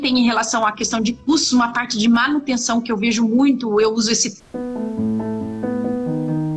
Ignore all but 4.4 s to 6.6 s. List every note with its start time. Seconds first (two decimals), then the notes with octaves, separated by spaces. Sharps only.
4.54 B3
4.75 A3
4.97 A2
5.19 A3
5.41 A2
5.63 B3
5.84 B3
6.06 D#3
6.28 D#3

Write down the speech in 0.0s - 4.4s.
tem em relação à questão de custos, uma parte de manutenção que eu vejo muito, eu uso esse